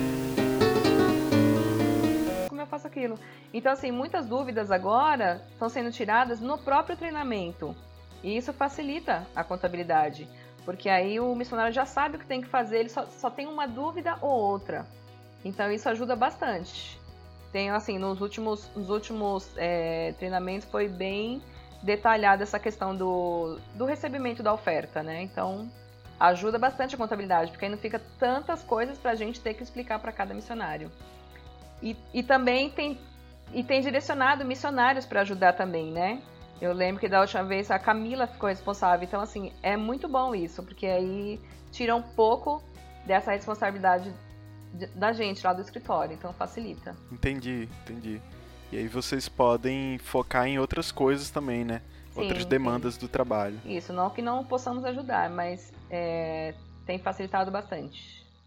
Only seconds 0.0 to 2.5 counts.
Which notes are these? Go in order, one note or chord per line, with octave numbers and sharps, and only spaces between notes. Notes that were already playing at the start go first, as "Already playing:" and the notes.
Already playing: C3 D#3
C3 D#4 G4
F#4 A4
A4
C3 D#4 G4
F#4
D#4
A2 D4
D#4
A#3 D4
D#4
F#3